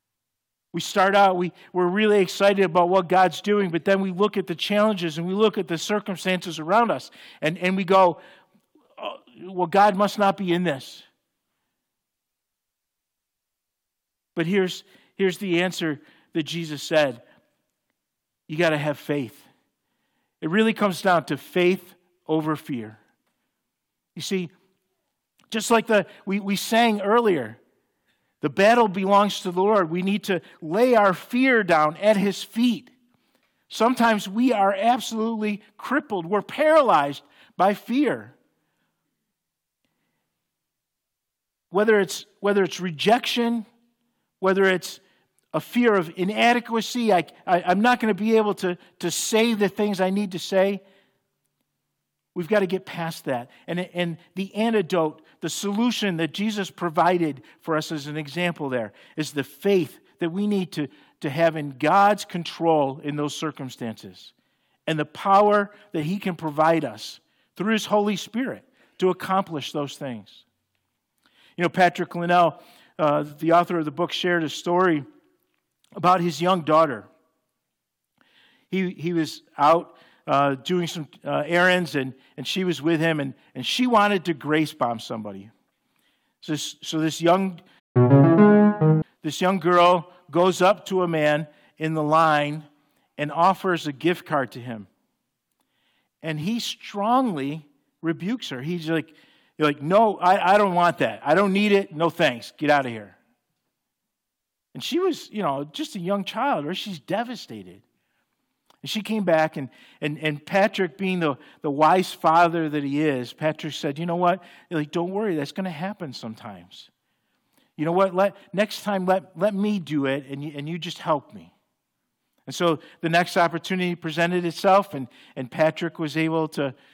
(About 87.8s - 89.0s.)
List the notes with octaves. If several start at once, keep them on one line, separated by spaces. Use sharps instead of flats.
B2
C#3
E3
G#3
D#3